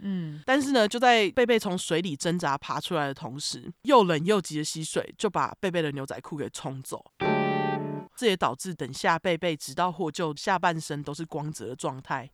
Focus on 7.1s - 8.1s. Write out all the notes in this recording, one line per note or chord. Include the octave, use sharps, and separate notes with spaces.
D3 F#3 G#3 A3 G4